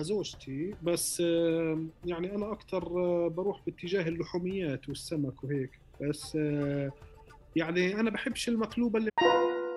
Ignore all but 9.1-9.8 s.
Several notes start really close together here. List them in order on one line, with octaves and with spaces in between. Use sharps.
A#5 F4 B4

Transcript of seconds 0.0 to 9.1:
زوجتي بس يعني أنا أكثر آه، بروح باتجاه اللحوميات والسمك وهيك. بس آه، يعني أنا بحبش المقلوبة اللي